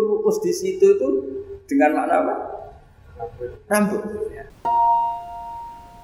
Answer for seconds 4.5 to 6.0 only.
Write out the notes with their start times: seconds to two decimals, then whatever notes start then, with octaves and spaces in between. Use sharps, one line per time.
4.65 F5 A#5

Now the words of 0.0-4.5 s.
rukus di situ itu dengan makna apa? Rambut.